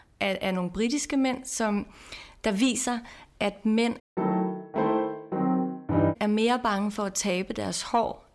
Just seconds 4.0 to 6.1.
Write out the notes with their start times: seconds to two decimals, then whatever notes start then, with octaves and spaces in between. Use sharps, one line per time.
4.17 D#3 F#3 A3 E4 A4
4.74 D#3 A3 E4 A4 C5
5.32 D#3 F#3 C4
5.89 G2 E3 G3 D#4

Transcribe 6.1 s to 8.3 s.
er mere bange for at tabe deres hår,